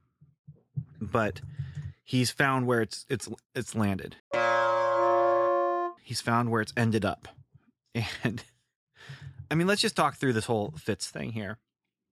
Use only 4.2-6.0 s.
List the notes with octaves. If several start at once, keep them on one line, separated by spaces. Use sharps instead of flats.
A#2 C#5
F4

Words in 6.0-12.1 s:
He's found where it's ended up. And I mean, let's just talk through this whole Fitz thing here.